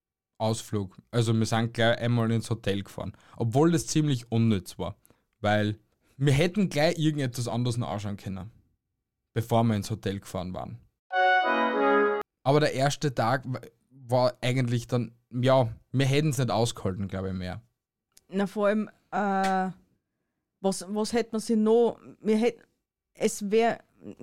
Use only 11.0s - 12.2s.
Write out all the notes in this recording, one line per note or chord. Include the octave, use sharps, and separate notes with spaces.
F#4 C#5 F#5
A#3 C#4 E4 B4 D#5
G#3 C#4 G#4